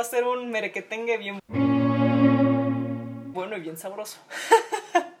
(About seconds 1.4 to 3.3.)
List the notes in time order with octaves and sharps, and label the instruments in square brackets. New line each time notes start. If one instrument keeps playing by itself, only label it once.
[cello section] A#2 C#4